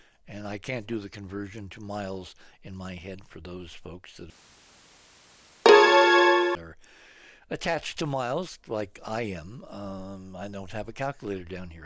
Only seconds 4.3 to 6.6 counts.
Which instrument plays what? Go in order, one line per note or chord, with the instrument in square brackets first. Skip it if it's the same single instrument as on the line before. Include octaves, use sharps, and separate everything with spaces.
[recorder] F4 [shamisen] G#4 A#4 [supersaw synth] C#5 A5 G#6